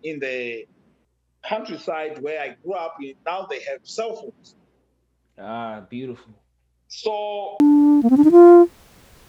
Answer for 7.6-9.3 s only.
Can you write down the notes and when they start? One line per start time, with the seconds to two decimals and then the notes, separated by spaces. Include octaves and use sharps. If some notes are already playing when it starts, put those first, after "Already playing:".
Already playing: D4
8.03 A#3
8.10 C4
8.17 D4
8.24 D#4
8.31 F4